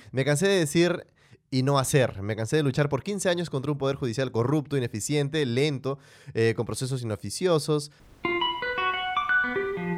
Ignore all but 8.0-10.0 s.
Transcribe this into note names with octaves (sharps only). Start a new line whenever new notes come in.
F4
B5
B4
F#4
F#5
D6
F#6
B3
G4
F3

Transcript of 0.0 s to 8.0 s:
Me cansé de decir y no hacer. Me cansé de luchar por 15 años contra un poder judicial corrupto, ineficiente, lento, eh, con procesos inoficiosos.